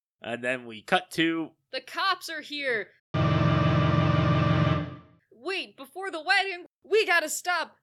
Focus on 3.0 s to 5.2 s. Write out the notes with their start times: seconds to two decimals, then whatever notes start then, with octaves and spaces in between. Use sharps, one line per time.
3.14 F2 A2 C3 D#3 E3 D4